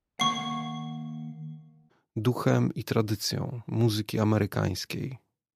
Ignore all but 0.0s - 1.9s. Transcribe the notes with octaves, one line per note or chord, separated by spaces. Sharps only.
D#3 A#3 F#5 C#6 C7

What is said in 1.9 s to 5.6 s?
duchem i tradycją muzyki amerykańskiej.